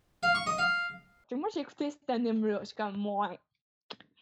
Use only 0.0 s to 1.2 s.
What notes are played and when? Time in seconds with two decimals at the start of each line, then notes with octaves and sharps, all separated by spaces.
0.23 F5
0.35 C#6
0.46 D#5
0.58 F5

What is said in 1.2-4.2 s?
Puis moi, j'ai écouté cet anime-là. Je suis comme, ouais.